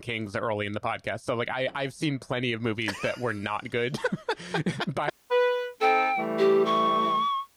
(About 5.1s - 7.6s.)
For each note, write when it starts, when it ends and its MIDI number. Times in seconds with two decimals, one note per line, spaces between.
5.31 5.67 71
5.81 6.10 60
5.81 6.10 63
5.81 6.10 69
5.81 6.20 79
6.18 7.20 52
6.18 7.20 55
6.18 7.20 57
6.39 6.63 67
6.66 7.39 85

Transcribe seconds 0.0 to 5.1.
Kings early in the podcast. So, like, I, I've seen plenty of movies that were not good by